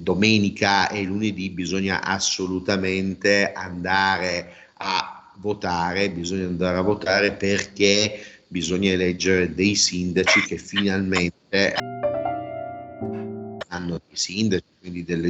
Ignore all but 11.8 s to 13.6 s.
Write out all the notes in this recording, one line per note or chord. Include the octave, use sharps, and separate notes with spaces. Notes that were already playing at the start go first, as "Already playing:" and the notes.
Already playing: B2 G3 F5
D5
E5
F5
A2 G3